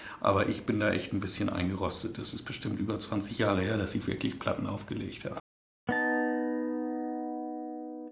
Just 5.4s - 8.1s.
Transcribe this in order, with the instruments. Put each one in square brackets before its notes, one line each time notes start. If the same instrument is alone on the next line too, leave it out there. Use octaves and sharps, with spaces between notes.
[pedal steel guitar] B3 D#4 A5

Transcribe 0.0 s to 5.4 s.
Aber ich bin da echt ein bisschen eingerostet. Das ist bestimmt über 20 Jahre her, dass ich wirklich Platten aufgelegt habe.